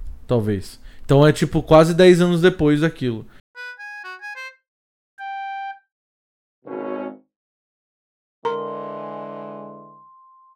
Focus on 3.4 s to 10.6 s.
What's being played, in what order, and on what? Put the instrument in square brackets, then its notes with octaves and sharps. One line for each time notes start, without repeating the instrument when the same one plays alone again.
[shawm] B4
G#5
F#4
G#5
C5
[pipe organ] G5
[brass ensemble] G#1 B2 C#4
[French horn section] D3 E3 G#3 [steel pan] A#4 [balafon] A#5 [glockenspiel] C6